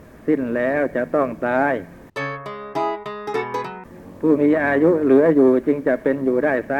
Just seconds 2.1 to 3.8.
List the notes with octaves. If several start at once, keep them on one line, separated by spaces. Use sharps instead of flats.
C#3 A4 C#5
G#3
G#3 E4 G#4
G#3
G#4
B2 F#4 A4
G#4 B4
F#3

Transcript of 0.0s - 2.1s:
สิ้นแล้วจะต้องตาย